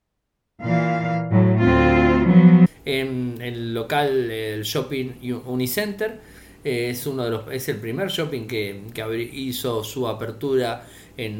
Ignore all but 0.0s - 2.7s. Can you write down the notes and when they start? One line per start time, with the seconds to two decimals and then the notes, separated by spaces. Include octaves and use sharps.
0.63 A#2 E3 F5
1.31 A2 F#3
1.61 D2 C4 F4
2.26 F3 F#3 B3